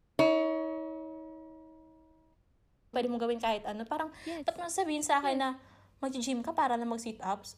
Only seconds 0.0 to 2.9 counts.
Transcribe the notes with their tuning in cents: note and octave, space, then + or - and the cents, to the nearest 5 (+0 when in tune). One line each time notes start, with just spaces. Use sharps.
D#4 +45 C#5 +20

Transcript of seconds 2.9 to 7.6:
pwede mo gawin kahit ano. Parang, Yes. tapos sabihin sa akin na, mag-gym ka para na mag-sit-ups?